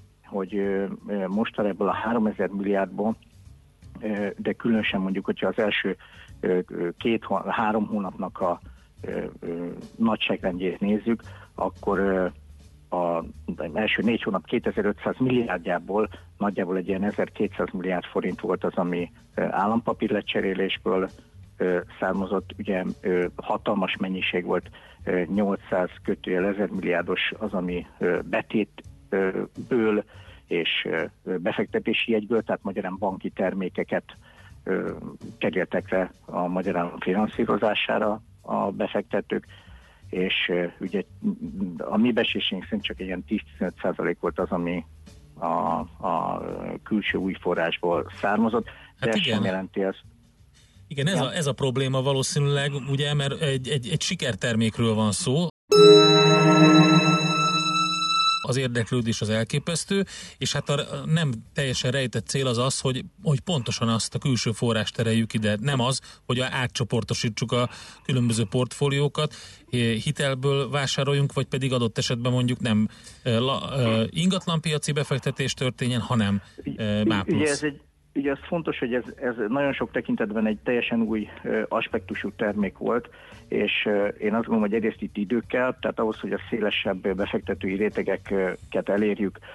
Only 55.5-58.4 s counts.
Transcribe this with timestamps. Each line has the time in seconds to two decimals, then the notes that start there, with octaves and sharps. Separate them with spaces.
55.72 D#3 F3 G#4 E6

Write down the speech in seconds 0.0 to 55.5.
hogy mostanra ebből a 3000 milliárdból de különösen mondjuk, hogyha az első két, három hónapnak a nagyságrendjét nézzük, akkor a első négy hónap 2500 milliárdjából nagyjából egy ilyen 1200 milliárd forint volt az, ami állampapír lecserélésből származott, ugye hatalmas mennyiség volt, ö, 800 kötőjel 1000 milliárdos az, ami betétből és befektetési jegyből, tehát magyarán banki termékeket kerültek le a magyar állam finanszírozására a befektetők, és ugye a mi besésünk szerint csak egy ilyen 10-15% volt az, ami a, a külső új forrásból származott, de Hát ez igen. sem jelenti ezt, Igen, ez, a, ez a probléma valószínűleg, ugye, mert egy, egy, egy sikertermékről van szó,